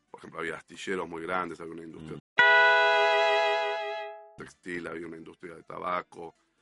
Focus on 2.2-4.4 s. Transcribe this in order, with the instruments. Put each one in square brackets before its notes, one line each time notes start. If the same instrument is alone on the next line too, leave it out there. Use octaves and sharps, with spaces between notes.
[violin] G#4 E5 [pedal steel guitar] B4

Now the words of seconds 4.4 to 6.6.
textil, había una industria de tabaco.